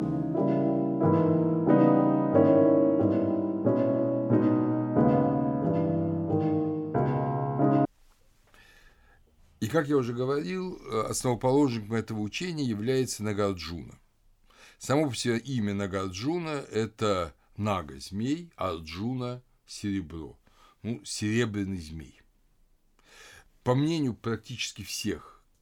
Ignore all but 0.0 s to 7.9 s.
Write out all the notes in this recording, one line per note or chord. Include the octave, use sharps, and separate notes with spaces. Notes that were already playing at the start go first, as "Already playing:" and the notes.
Already playing: D#2 C#3 E3 G#3 D#4
C#3 G3 A#3 E4
G#2 E3 A#3 E4
C#3 G3 B3 D#4
G#2 D#3 A#3 C#4 E4
G#2 G3 B3 E4
B2 G#3 C#4 E4
B2 G#3 D#4
D#2 C#3 G#3 B3
G2 E3 G#3
G#2 D#3 G#3
C#2 B2 G#3
C#3 G#3 D#4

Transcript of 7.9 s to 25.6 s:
И, как я уже говорил, основоположником этого учения является Нагарджуна. Само по себе имя Нагарджуна– это Нага– змей, Арджуна– серебро, ну, серебряный змей. По мнению практически всех